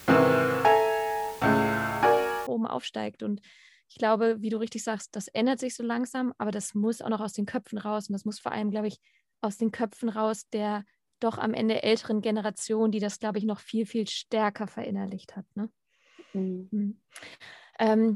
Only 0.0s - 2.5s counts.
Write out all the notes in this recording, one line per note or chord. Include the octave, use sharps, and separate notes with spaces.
G#2 C3 D#3 E3
A4 E5 G#5 A#5
C#2 A2 G#3
F#4 A#4 D5 G#5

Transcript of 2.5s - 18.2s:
oben aufsteigt. Und ich glaube, wie du richtig sagst, das ändert sich so langsam, aber das muss auch noch aus den Köpfen raus. Und das muss vor allem, glaube ich, aus den Köpfen raus der doch am Ende älteren Generation, die das, glaube ich, noch viel, viel stärker verinnerlicht hat. Ne? Mhm. Mhm. Ähm,